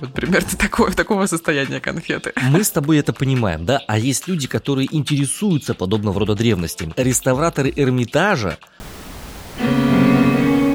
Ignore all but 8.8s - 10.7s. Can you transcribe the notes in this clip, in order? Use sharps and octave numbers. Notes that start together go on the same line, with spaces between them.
C#3 A#3 B3
F#2 C3
D#3 C#4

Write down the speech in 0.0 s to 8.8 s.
Вот примерно такое, такого состояния конфеты. Мы с тобой это понимаем, да? А есть люди, которые интересуются подобного рода древностями. Реставраторы Эрмитажа